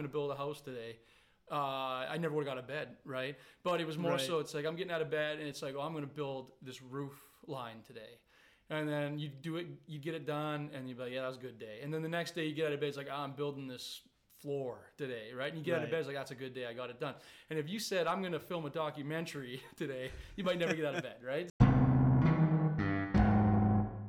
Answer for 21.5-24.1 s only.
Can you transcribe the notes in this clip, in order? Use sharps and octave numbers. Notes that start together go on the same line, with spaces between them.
D#1 C3 G3 B3
D#3 E3 G3
G2
F1 B1 G#2 F#3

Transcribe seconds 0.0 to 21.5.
to build a house today, uh, I never would have got out of bed, right? But it was more Right. so, it's like I'm getting out of bed, and it's like, oh, I'm going to build this roof line today. And then you do it, you get it done, and you'd be like, yeah, that was a good day. And then the next day you get out of bed, it's like, oh, I'm building this floor today, right? And you get out of bed, it's like, that's a good day, I got it done. And if you said, I'm going to film a documentary today, you might never get out of bed, right?